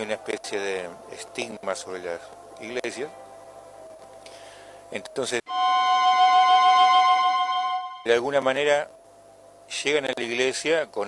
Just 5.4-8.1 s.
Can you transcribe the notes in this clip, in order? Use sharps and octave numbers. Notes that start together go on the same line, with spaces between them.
F#5 C6